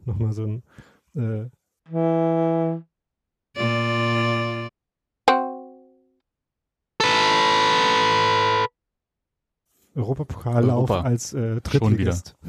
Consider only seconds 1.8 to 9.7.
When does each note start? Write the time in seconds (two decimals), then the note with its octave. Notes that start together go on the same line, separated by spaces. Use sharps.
1.89 E3
3.56 A#2 F4 D5
5.28 C4 F#4
7.00 A4 B4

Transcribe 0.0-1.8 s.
Nochmal so ein äh,